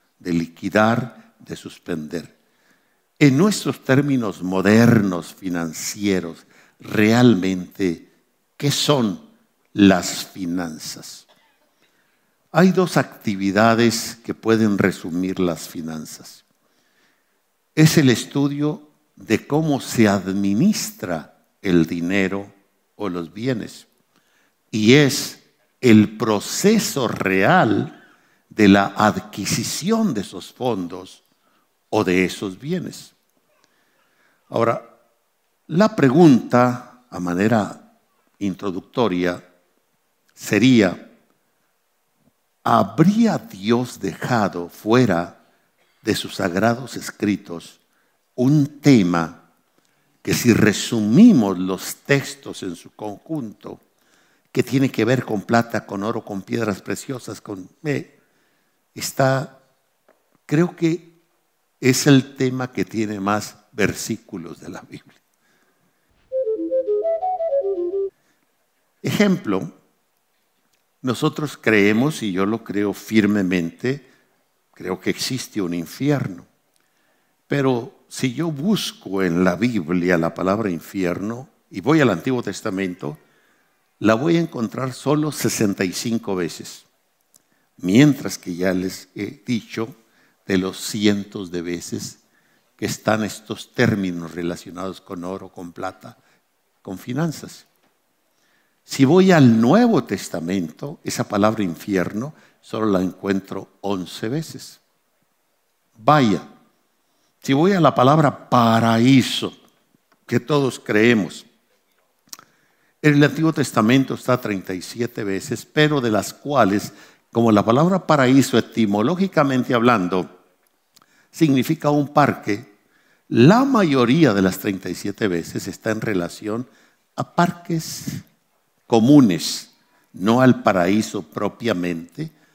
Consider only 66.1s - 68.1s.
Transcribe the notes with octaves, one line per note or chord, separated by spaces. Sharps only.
C5
A4
E4
C5
G#4
E5
F#5
E5
C#5
G4
F4
G4